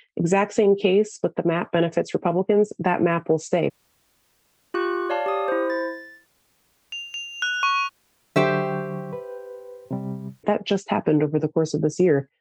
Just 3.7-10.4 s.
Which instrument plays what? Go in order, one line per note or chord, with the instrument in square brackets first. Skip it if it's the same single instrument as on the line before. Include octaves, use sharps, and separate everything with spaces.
[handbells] F4 G4 C#6 F#6
C#5 D5 F5 A5
G4 D#6
E4 C5
A6
[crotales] F7
F7
F#6
C#6
[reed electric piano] D3 F#3 C#6 [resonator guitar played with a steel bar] G4 C5 E5
[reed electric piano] B4
C3 G3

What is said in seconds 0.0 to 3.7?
exact same case, but the map benefits Republicans, that map will stay.